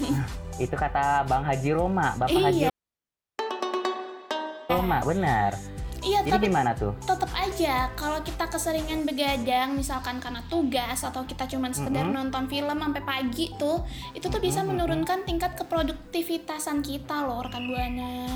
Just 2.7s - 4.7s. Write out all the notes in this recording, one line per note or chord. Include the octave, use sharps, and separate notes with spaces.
A4
F#4
F#4
F#4
F#4
D#4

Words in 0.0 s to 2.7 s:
Itu kata Bang Haji Roma, Bapak Haji Iya.